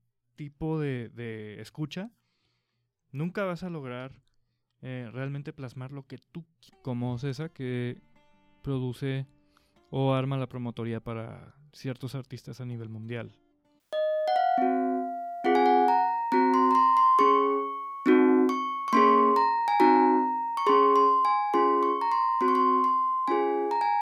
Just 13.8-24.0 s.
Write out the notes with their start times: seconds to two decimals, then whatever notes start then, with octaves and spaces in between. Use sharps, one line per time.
13.93 D#5
14.28 F#5
14.36 F5
14.58 C4 F#4
15.44 C4 F4 G#4 F#5
15.55 G#5
15.66 F#5
15.88 A#5
16.32 C4 F#4 A#5
16.54 C6
16.71 A#5
16.75 C6
16.97 C6
17.19 C#4 G#4 C#6
18.06 C4 D#4 F#4
18.49 C#6
18.88 C#6
18.93 A#3 C#4 G#4 C6
19.36 A#5
19.68 G#5
19.80 C4 D#4 F#4 A#5
20.57 C#6
20.66 C#4 G#4 C6
20.96 C6
21.25 G#5
21.54 C#4 F4 G#4 C6
21.83 C#6
22.01 A#5
22.12 C6
22.41 C4 F#4 C6
22.48 C#6
22.55 C6
22.84 C6
23.28 C#4 F4 G#4 G#5
23.71 A#5
23.81 G#5